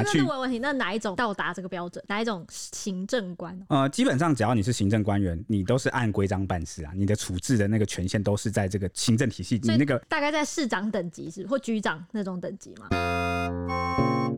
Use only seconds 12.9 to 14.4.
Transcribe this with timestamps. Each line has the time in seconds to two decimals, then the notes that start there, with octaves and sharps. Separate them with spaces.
12.91 F2 F5 D#6
13.68 C4 C#6
13.98 A#2 C#3